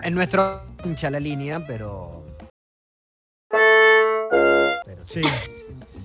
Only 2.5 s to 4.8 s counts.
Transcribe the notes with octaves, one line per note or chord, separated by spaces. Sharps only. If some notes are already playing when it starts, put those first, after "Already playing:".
A3 A4
C#2 F5